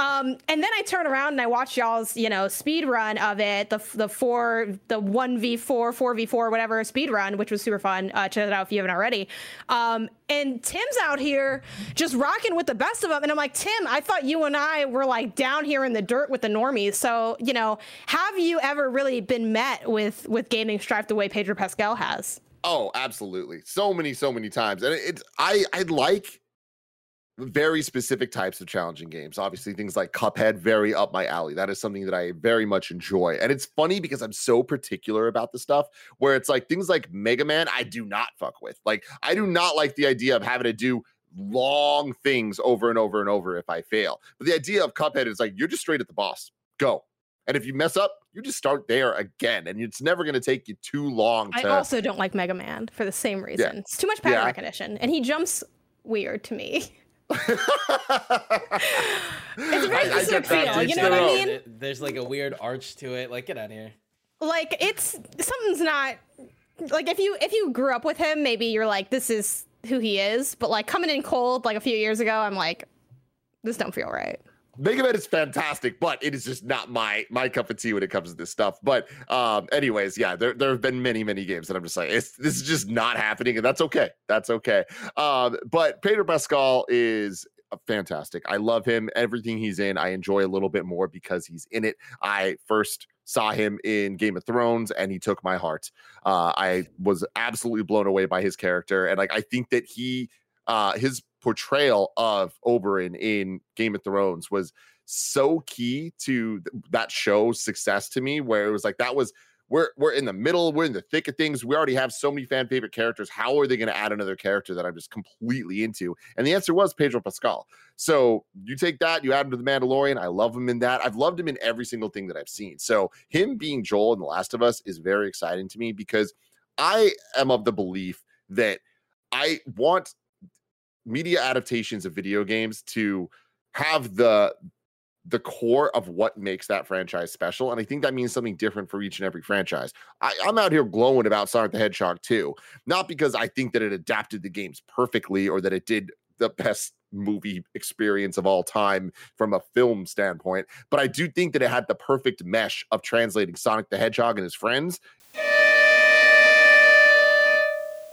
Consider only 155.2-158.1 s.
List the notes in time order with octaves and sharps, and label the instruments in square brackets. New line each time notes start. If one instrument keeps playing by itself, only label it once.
[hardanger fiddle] D5 D#5